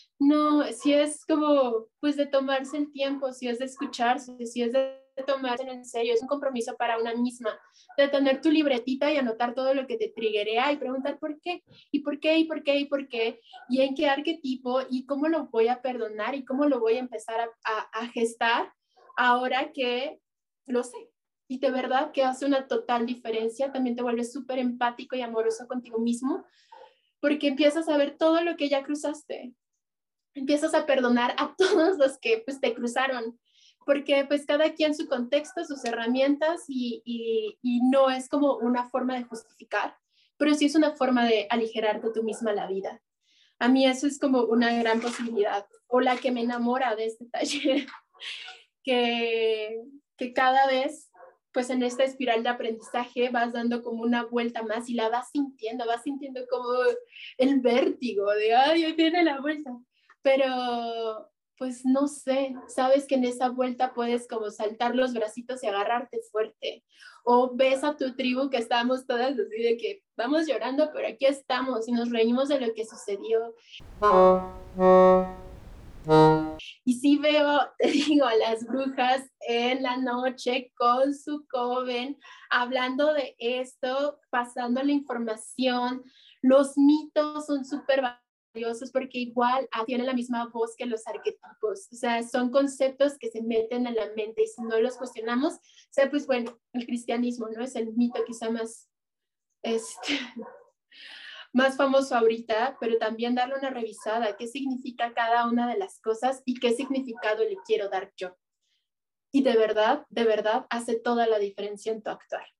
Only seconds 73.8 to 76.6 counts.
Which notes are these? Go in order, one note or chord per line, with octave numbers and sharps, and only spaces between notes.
G#3
F#3
F#3
D#3